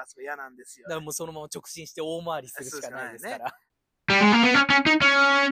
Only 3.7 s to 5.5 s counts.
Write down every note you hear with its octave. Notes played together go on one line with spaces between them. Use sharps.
G3
G#3
A#3
B3
C#4
C#4
D#4
C#4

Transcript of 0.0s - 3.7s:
あそこ嫌なんですよ。だからもうそのまま直進して大回りするしかないですから。